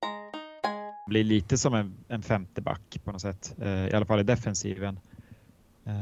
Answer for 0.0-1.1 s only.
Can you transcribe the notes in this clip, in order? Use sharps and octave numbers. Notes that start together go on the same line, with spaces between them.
G#3 A#5
D#4
G#3 G#5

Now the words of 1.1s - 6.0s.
blir lite som en, en femte back på något sätt. Eh, I alla fall i defensiven.